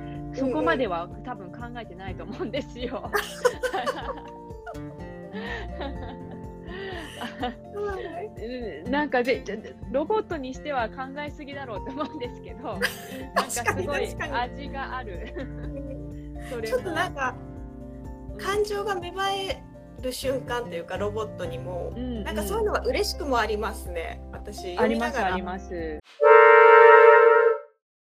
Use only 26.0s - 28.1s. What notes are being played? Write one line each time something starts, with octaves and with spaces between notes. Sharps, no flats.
A4 A#4 C5 D5